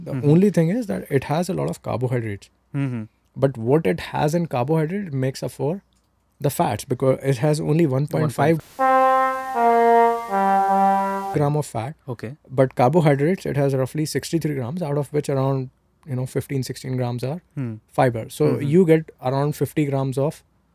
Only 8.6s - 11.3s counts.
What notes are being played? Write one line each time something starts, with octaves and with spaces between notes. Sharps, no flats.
C4
A#3
G3
G3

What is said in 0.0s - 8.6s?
The Mhm. only thing is that it has a lot of carbohydrates. Mm-hmm. But what it has in carbohydrate makes up for the fats because it has only 1.5, 1.5.